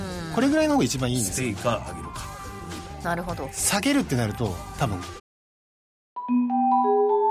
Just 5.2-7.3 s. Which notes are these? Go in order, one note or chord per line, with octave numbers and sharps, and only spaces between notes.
B5
B3
G5
B5
G#4
A5